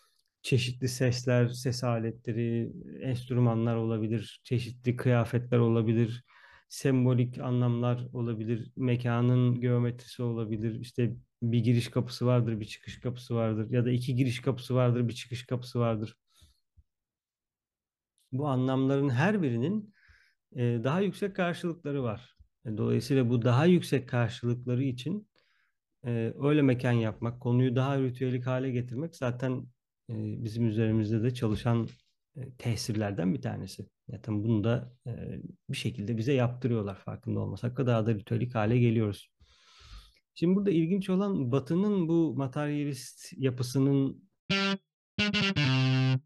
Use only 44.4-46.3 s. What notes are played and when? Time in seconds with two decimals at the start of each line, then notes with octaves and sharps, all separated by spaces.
44.51 G3
45.19 G#3
45.34 G#3
45.42 G3
45.57 D3
45.64 C3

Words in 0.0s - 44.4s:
çeşitli sesler, ses aletleri, enstrümanlar olabilir, çeşitli kıyafetler olabilir, sembolik anlamlar olabilir, mekanın geometrisi olabilir, işte bir giriş kapısı vardır, bir çıkış kapısı vardır ya da iki giriş kapısı vardır, bir çıkış kapısı vardır. Bu anlamların her birinin daha yüksek karşılıkları var. E, dolayısıyla bu daha yüksek karşılıkları için e, öyle mekan yapmak, konuyu daha ritüelik hale getirmek zaten e, bizim üzerimizde de çalışan e, tesirlerden bir tanesi. Zaten bunu da e, bir şekilde bize yaptırıyorlar farkında olmasak da daha da ritüelik hale geliyoruz. Şimdi burada ilginç olan Batı'nın bu materyalist yapısının